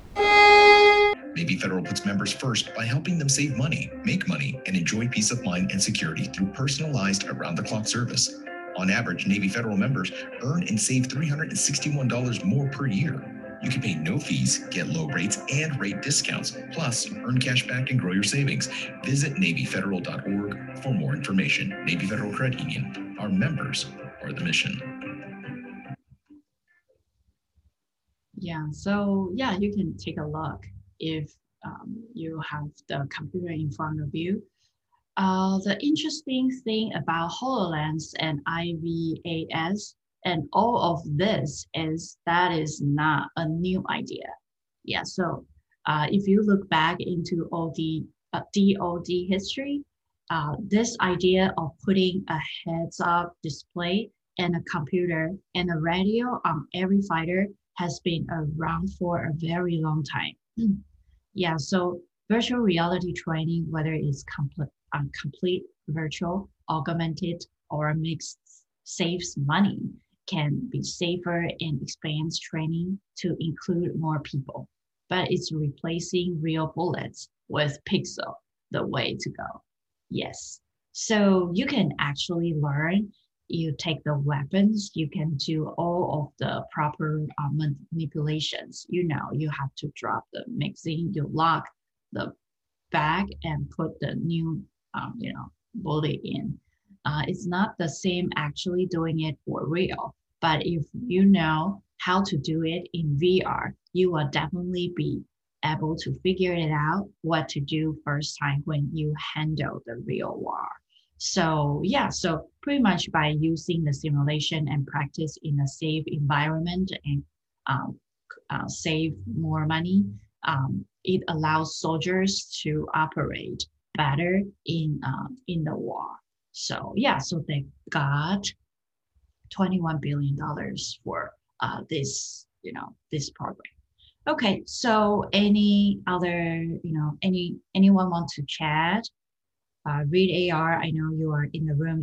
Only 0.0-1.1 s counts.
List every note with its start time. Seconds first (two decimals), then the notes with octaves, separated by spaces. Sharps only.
0.19 G#4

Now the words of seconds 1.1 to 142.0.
Navy Federal puts members first by helping them save money, make money, and enjoy peace of mind and security through personalized around the clock service. On average, Navy Federal members earn and save $361 more per year. You can pay no fees, get low rates and rate discounts, plus earn cash back and grow your savings. Visit NavyFederal.org for more information. Navy Federal Credit Union. Our members are the mission. Yeah, so yeah, you can take a look if um, you have the computer in front of you. Uh, the interesting thing about HoloLens and IVAS and all of this is that is not a new idea. Yeah, so uh, if you look back into all the uh, DoD history, uh, this idea of putting a heads-up display and a computer and a radio on every fighter has been around for a very long time. Yeah, so virtual reality training, whether it's complete, um, complete virtual, augmented, or mixed, saves money, can be safer and expands training to include more people. But it's replacing real bullets with pixel the way to go. Yes. So you can actually learn. You take the weapons, you can do all of the proper uh, manipulations. You know, you have to drop the magazine, you lock the bag and put the new, um, you know, bullet in. Uh, it's not the same actually doing it for real. But if you know how to do it in VR, you will definitely be able to figure it out what to do first time when you handle the real war. So yeah, so pretty much by using the simulation and practice in a safe environment and um, uh, save more money, um, it allows soldiers to operate better in uh, in the war. So yeah, so they got twenty one billion dollars for uh, this you know this program. Okay, so any other, you know, any anyone want to chat? Uh, read AR, I know you are in the room.